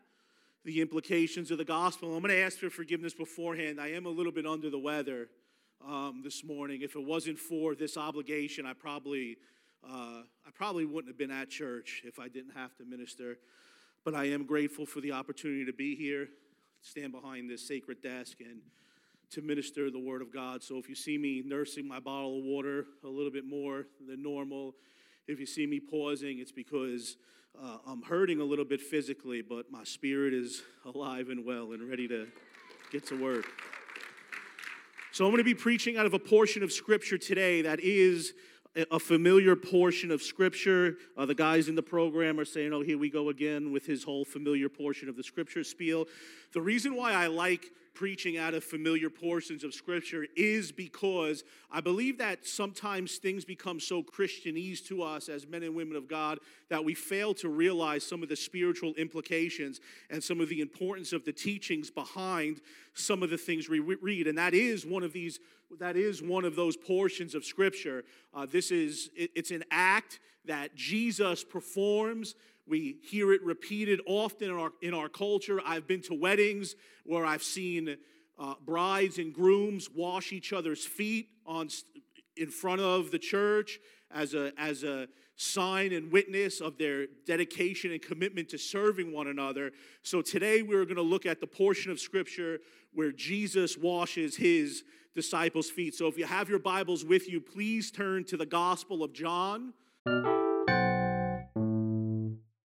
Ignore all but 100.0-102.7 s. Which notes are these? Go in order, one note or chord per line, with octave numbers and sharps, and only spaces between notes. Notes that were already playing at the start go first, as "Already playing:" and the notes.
B2 D5 F6
E4 G4 A4
B1 C5 F#5 G5 A6 C#7
A2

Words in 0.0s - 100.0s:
the implications of the gospel. I'm going to ask for forgiveness beforehand. I am a little bit under the weather um, this morning. If it wasn't for this obligation, I probably, uh, I probably wouldn't have been at church if I didn't have to minister. But I am grateful for the opportunity to be here, stand behind this sacred desk, and to minister the Word of God. So if you see me nursing my bottle of water a little bit more than normal, if you see me pausing, it's because uh, I'm hurting a little bit physically, but my spirit is alive and well and ready to get to work. So I'm going to be preaching out of a portion of Scripture today that is a familiar portion of Scripture. Uh, the guys in the program are saying, oh, here we go again with his whole familiar portion of the Scripture spiel. The reason why I like preaching out of familiar portions of Scripture is because I believe that sometimes things become so Christianese to us as men and women of God that we fail to realize some of the spiritual implications and some of the importance of the teachings behind some of the things we read. And that is one of these, that is one of those portions of Scripture. Uh, this is, it, it's an act that Jesus performs we hear it repeated often in our, in our culture. I've been to weddings where I've seen uh, brides and grooms wash each other's feet on, in front of the church as a, as a sign and witness of their dedication and commitment to serving one another. So today we're going to look at the portion of Scripture where Jesus washes his disciples' feet. So if you have your Bibles with you, please turn to the Gospel of John